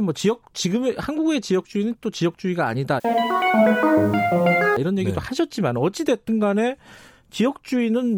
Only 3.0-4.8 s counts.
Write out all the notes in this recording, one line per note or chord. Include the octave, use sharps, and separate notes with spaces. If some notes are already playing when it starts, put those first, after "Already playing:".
A#3
B5
F#4
F#5
A3
B4
D#4
G#2
F5
F3
F5
G#4